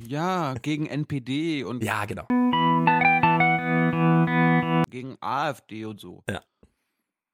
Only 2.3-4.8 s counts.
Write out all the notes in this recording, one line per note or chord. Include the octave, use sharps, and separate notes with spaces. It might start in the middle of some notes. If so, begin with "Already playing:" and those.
Already playing: B3
E3 B5
B3 A5
F#5
G5
E3 A5
F#5
B3
E3
B3
E3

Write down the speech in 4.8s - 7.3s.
gegen AfD und so. Ja.